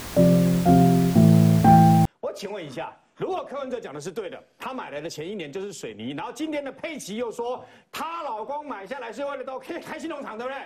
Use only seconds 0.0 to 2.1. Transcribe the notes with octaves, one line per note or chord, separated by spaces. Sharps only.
C3 F3 D5
C3 F3 F5
A2 E3
A2 E3 G5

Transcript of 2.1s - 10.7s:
我请问一下，如果柯文哲讲的是对的，他买来的前一年就是水泥，然后今天的佩奇又说她老公买下来是为了到开 开心农场，对不对？